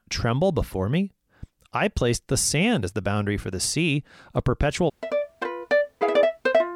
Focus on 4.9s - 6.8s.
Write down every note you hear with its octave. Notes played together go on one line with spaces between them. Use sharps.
E5
D5
F4 B4 C5
D5
E4 G#4 B4 F5
E5
D5
E5
C5
E5
F4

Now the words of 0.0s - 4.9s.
tremble before me? I placed the sand as the boundary for the sea, a perpetual